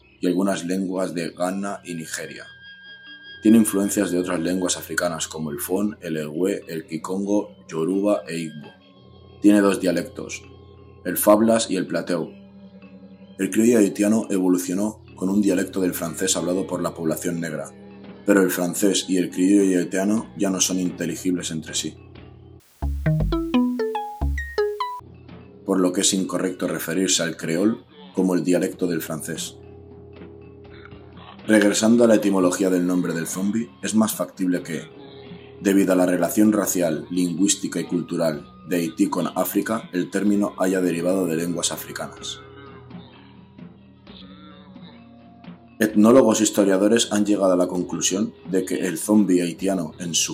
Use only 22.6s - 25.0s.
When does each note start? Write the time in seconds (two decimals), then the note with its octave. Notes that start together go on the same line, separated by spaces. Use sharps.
22.82 C#2
23.06 D#3
23.20 G1
23.32 E4
23.54 B3
23.79 A4
23.95 G#5
24.21 C#2
24.38 A#6
24.58 G#4
24.80 B5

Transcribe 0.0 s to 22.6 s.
y algunas lenguas de Ghana y Nigeria. Tiene influencias de otras lenguas africanas como el Fon, el Ewe, el Kikongo, Yoruba e Igbo. Tiene dos dialectos, el Fablas y el Plateu. El criollo haitiano evolucionó con un dialecto del francés hablado por la población negra, pero el francés y el criollo haitiano ya no son inteligibles entre sí,